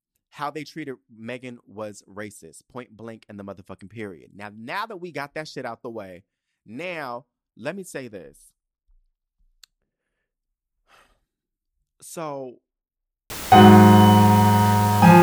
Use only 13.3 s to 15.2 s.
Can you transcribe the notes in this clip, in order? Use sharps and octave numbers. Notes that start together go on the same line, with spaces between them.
G#2 F#3 F#5
F3 G#5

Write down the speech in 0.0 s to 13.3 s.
how they treated Meghan was racist, point blank in the motherfucking period. Now, now that we got that shit out the way, now let me say this. So,